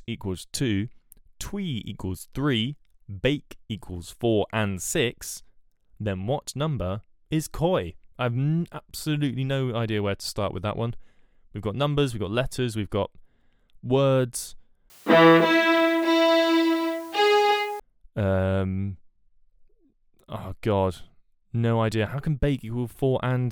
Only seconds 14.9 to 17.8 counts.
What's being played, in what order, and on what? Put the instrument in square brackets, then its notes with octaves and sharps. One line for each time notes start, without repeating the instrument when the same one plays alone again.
[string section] E3
E4
E4
G#4